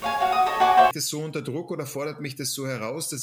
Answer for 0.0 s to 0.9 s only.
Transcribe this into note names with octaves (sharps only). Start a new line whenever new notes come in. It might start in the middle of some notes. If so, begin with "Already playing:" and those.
C#5 F5 G#5
F#4 F5
D#6
A4 C#5 D#5
F#4 F#5 G#5 D6
C5 C#5 E5 F5